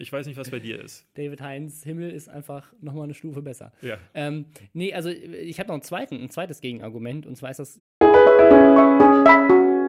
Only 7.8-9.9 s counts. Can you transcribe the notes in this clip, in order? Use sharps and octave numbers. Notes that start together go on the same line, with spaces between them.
E4 G#4
B4
G#4 C#5 E5
E4
C#4 G#4
E5 C#6
C#4 G#4
E5 B5
F#4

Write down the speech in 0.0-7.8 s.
Ich weiß nicht, was bei dir ist. David Heinz Himmel ist einfach nochmal eine Stufe besser. Ja. Ähm, nee, also ich habe noch einen zweiten, ein zweites Gegenargument und zwar ist das